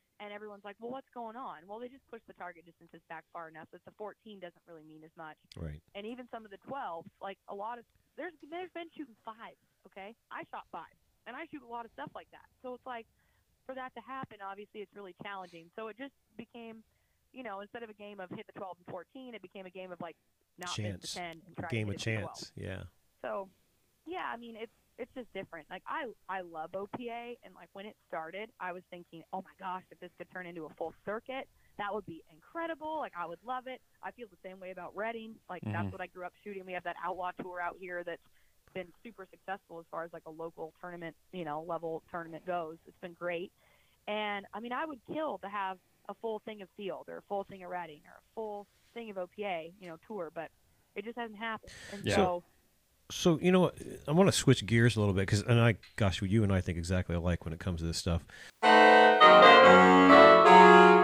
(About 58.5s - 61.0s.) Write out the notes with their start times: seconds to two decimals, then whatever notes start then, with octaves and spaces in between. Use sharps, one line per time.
58.63 A3 D#4 B4 C5 F#5
59.21 D#2 F#3 G#3 C4 A#4 D#5
59.42 D3 A#3 C5
59.63 F#2 C#4
60.09 A2 F3 E4 F#4 A4 D5
60.45 F#3 F4 G#4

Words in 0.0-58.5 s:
And everyone's like, well, what's going on? Well, they just push the target distances back far enough that the 14 doesn't really mean as much. right. And even some of the 12s, like a lot of, there's, there's been shooting fives, okay? I shot five, and I shoot a lot of stuff like that. So it's like, for that to happen, obviously it's really challenging. So it just became, you know, instead of a game of hit the 12 and 14, it became a game of like not Chance. miss the 10 and try Game to of hit the 12. chance. Yeah. So, yeah, I mean, it's it's just different. Like I I love OPA, and like when it started, I was thinking, oh my gosh, if this could turn into a full circuit, that would be incredible. Like I would love it. I feel the same way about Redding. Like Mhm. that's what I grew up shooting. We have that outlaw tour out here that's been super successful as far as like a local tournament, you know, level tournament goes. It's been great. And I mean, I would kill to have a full thing of field or a full thing of Redding or a full thing of OPA, you know, tour, but it just hasn't happened. And Yeah. so So you know, I want to switch gears a little bit because, and I, gosh, you and I think exactly alike when it comes to this stuff.